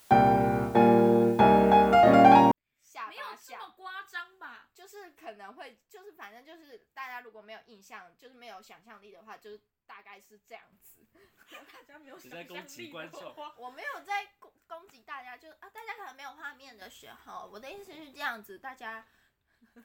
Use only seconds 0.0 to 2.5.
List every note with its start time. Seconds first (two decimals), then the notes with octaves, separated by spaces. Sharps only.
0.11 C2 A#2 G3 G5
0.75 A#2 G3 A#3 F4 G#5
1.39 C2 C3 G3 A#3 D#4 G#5
1.72 G#5
1.93 F5
2.03 A#2 G3 C#4 D#5
2.13 F5
2.25 G5
2.32 G#5
2.35 A#5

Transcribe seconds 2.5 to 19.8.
下巴下，没有这么夸张吧？就是可能会，就是反正就是大家如果没有印象，就是没有想象力的话，就是。大概是这样子，大家没有想象力的话，我没有在攻攻击大家，就啊，大家可能没有画面的时候，我的意思是这样子，大家